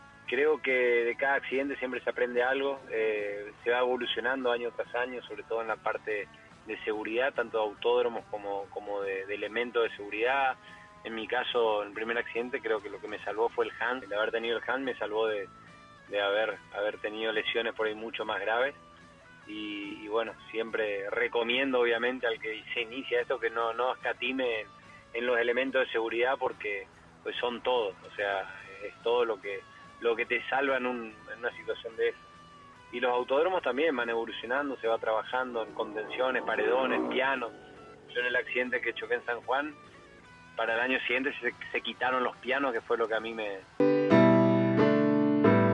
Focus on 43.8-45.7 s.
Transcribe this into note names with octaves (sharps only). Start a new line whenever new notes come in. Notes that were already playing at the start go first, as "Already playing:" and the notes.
Already playing: D3 B3 G4 B4
B2 G3 E4
D3 A3 D4
A2 G3 B3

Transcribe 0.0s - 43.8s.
Creo que de cada accidente siempre se aprende algo, eh, se va evolucionando año tras año, sobre todo en la parte de seguridad, tanto de autódromos como, como de, elementos de seguridad. En mi caso, en el primer accidente, creo que lo que me salvó fue el hand. El haber tenido el hand me salvó de, de haber, haber tenido lesiones por ahí mucho más graves. y, bueno, siempre recomiendo obviamente al que se inicia esto que no, no escatime en, los elementos de seguridad porque pues son todos, o sea, es todo lo que lo que te salva en, un, una situación de eso. Y los autódromos también van evolucionando, se va trabajando en contenciones, paredones, pianos. Yo en el accidente que choqué en San Juan, para el año siguiente se, quitaron los pianos, que fue lo que a mí me,